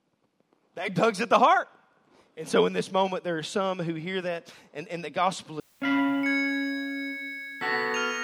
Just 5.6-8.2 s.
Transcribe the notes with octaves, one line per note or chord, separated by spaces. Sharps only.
C#4 F5 B5
G#6 C#7
B3 F#4 A4 A#6 B6
F6 D#7 F7